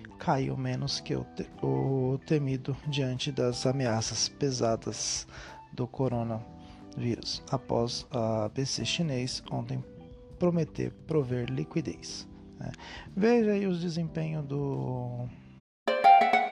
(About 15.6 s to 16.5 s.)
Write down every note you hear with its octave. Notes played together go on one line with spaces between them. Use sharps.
C5 D5
F5 G5
E5 F#5
F#5